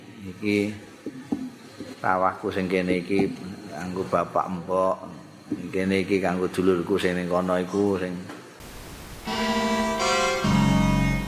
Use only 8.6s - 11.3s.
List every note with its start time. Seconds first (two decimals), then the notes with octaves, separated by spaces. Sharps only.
9.27 A3 A#3 E4 G4
10.00 G3 F4 F#4 C5
10.44 F#1 C#3 F#3 G#3 D#4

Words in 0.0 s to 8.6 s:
iki rawahku sing kene iki kanggo bapak mbok kene iki kanggo dulurku sing ning kono iku sing